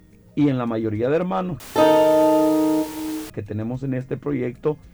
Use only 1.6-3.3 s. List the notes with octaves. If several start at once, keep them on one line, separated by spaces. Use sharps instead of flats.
D#3 D#4 A4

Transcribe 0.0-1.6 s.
Y en la mayoría de hermanos